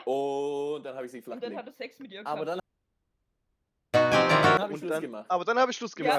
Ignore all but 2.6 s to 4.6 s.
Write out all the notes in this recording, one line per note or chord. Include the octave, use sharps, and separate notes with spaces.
B2 D#4 F#4
F3 C4 G4 G#5
D#3 F3 C4 E4 D5 A#5
A#3 F#4 A4 A#4 C#5